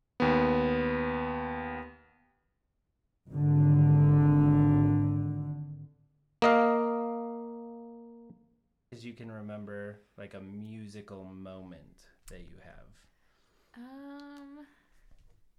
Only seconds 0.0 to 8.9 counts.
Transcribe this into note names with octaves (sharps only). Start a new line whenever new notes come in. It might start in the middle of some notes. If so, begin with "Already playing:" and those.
D#2 B3
G#1 D3
A#3 D#5 F5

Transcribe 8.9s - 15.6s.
as you can remember like a musical moment that you have Um,